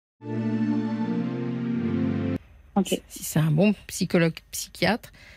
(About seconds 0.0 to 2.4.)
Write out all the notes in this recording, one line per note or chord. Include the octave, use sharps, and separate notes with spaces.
A#2 A3 D4 A5
C3 F3 A#3
G2 D3 F3 A3 C4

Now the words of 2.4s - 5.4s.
Si c'est un bon psychologue psychiatre,